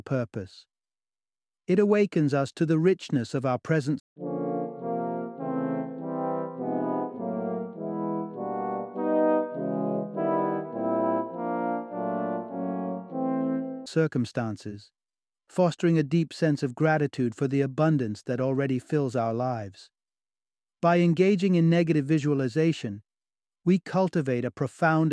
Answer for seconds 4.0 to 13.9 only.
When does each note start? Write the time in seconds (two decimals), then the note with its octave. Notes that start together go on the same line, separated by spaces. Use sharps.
4.18 D3 F3 A#3 C#4
4.78 C3 F3 A#3
5.38 C#3 E3 A3 C4
5.97 E3 G3 C4
6.57 C3 F3 G#3 B3 D#4
7.16 A2 F#3 A#3
7.75 E3 G#3 B3 E4
8.35 B2 G3 A#3 D4 F#4
8.95 G3 B3 D#4
9.54 C#3 E3 G#3 C#4 F#4
10.13 D#3 G3 B3 E4
10.73 A#2 G3 C4 E4
11.32 F3 A#3 D4
11.92 A#2 F#3 A3 D4 F4
12.51 A2 F#3 A#3 C#4
13.10 E3 A3 C4